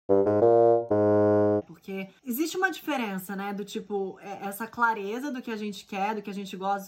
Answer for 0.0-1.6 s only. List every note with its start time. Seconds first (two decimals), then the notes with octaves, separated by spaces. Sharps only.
0.09 G2
0.26 G#2
0.42 A#2
0.91 G#2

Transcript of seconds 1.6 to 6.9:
Porque existe uma diferença, né? Do tipo, é, essa clareza do que a gente quer, do que a gente gosta,